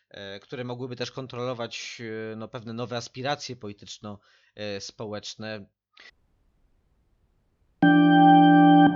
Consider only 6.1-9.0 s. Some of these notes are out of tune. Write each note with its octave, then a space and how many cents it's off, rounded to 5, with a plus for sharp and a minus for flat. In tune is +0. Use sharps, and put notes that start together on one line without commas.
F3 -45 D4 +0 G5 +0